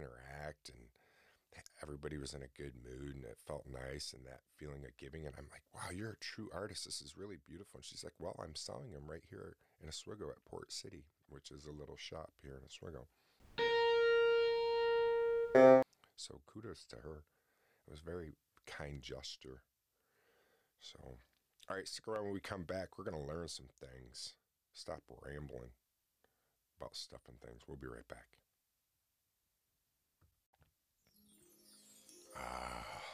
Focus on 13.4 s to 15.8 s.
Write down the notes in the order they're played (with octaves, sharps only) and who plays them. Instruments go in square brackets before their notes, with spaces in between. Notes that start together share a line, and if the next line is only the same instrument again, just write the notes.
[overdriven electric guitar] A#4
[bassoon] C3